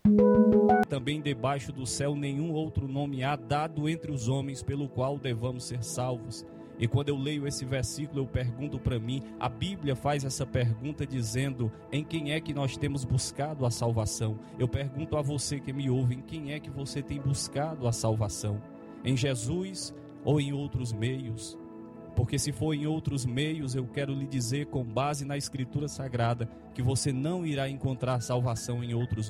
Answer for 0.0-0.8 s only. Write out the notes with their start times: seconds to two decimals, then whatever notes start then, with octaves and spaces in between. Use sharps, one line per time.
0.05 G#3
0.19 B4
0.35 A3
0.52 G#4
0.69 F#5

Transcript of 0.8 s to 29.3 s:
também debaixo do céu nenhum outro nome há dado entre os homens pelo qual devamos ser salvos. E quando eu leio esse versículo, eu pergunto para mim, a Bíblia faz essa pergunta dizendo: em quem é que nós temos buscado a salvação? Eu pergunto a você que me ouve, em quem é que você tem buscado a salvação? Em Jesus ou em outros meios? Porque se for em outros meios, eu quero lhe dizer, com base na Escritura Sagrada, que você não irá encontrar salvação em outros